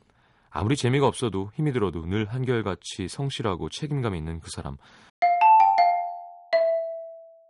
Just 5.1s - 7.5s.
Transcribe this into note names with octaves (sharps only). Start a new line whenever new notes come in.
F5
A5
G5
F5
E5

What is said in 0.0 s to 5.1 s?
아무리 재미가 없어도 힘이 들어도 늘 한결같이 성실하고 책임감 있는 그 사람.